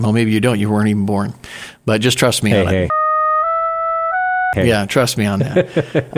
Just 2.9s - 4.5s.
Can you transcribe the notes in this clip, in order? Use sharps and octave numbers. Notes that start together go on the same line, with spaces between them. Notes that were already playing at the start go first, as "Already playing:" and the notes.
Already playing: D#5
E5
F#5